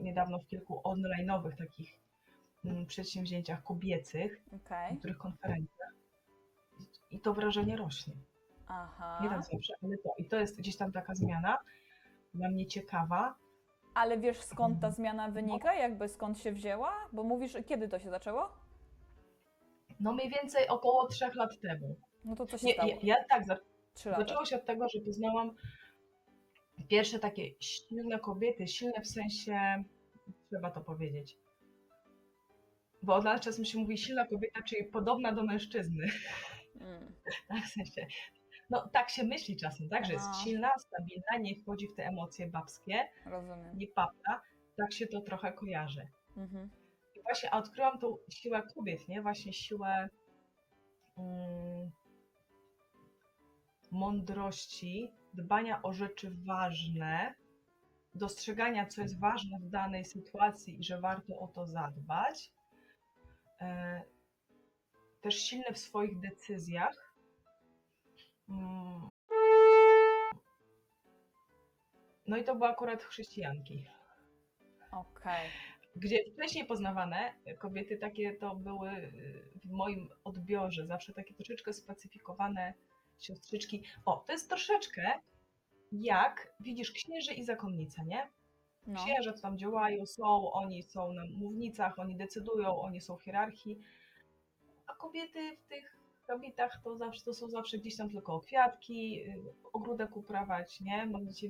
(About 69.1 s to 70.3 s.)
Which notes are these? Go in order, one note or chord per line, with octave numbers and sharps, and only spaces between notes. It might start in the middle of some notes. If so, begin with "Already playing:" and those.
A4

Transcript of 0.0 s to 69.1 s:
niedawno w kilku online'owych takich mm, przedsięwzięciach kobiecych, Okej. niektórych konferencjach. I to wrażenie rośnie. Aha. Nie tak zawsze, ale to. I to jest gdzieś tam taka zmiana dla mnie ciekawa. Ale wiesz skąd ta zmiana wynika? Jakby skąd się wzięła? Bo mówisz, kiedy to się zaczęło? No mniej więcej około trzech lat temu. No to co się Nie, stało? ja, ja tak, za- zaczęło się od tego, że poznałam pierwsze takie silne kobiety, silne w sensie, trzeba to powiedzieć, bo od lat czasem się mówi silna kobieta, czyli podobna do mężczyzny, Mm. tak, w sensie, no tak się myśli czasem, tak, że jest Aha. silna, stabilna, nie wchodzi w te emocje babskie, Rozumiem. nie papla, tak się to trochę kojarzy. Mhm. I właśnie a odkryłam tą siłę kobiet, nie? Właśnie siłę mm, mądrości, dbania o rzeczy ważne, dostrzegania, co jest ważne w danej sytuacji i że warto o to zadbać. E, też silne w swoich decyzjach.